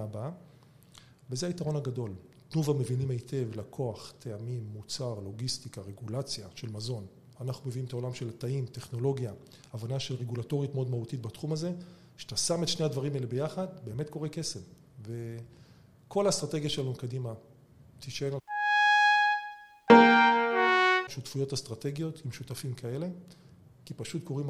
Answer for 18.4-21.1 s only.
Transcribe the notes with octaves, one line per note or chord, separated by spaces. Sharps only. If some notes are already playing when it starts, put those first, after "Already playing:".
G#5
A#3 G5
F#4